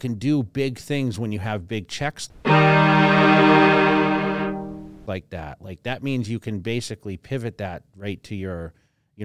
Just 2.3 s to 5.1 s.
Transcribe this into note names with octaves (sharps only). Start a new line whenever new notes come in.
D#3 G3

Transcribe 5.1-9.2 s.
like that. Like that means you can basically pivot that right to your, you